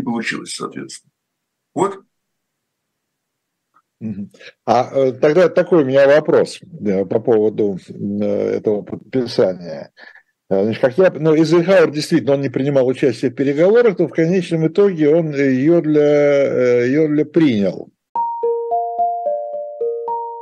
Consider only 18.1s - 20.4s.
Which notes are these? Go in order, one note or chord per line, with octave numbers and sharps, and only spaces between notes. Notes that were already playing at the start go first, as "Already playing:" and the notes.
A#5
A#4
F5
F5
D5
D5
A#4
A#5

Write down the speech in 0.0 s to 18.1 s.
получилось, соответственно. Вот. А э, тогда такой у меня вопрос э, по поводу э, этого подписания. Значит, как я, ну, Эйзенхауэр действительно, он не принимал участие в переговорах, то в конечном итоге он ее для, ее для принял